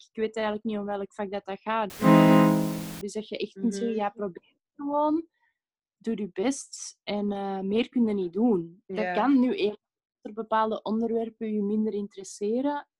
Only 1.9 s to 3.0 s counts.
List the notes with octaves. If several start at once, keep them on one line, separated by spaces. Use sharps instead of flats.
E3 G#3 C4 D#4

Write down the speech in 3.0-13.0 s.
Dus dat je echt kunt zeggen, Mhm. ja, probeer het gewoon. Doe je best. En eh, meer kun je niet doen. Dat kan nu eerlijk er bepaalde onderwerpen je minder interesseren.